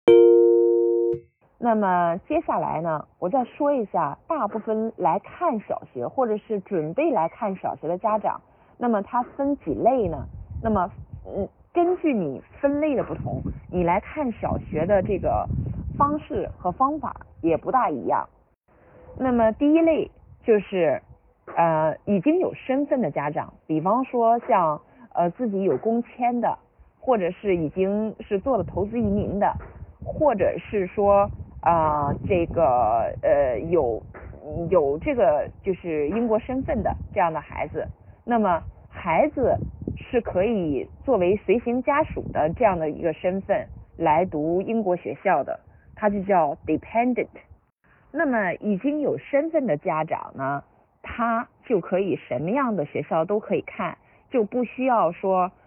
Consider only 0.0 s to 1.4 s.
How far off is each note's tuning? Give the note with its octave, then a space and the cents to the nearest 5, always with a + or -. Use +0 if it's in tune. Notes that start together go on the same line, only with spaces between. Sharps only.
F4 +0 A#4 -5